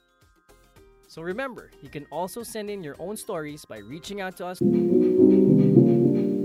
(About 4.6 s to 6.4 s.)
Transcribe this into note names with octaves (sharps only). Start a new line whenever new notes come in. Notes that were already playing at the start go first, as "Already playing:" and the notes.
F3 G#3 B3
F#3 B3 D#4 F#4
G3 C4 D#4 F#4
C3 D#3 G3 B3 D4
C#3 F3 A#3 C#4 F4
G3 A#3 D4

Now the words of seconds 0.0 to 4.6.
So remember, you can also send in your own stories by reaching out to us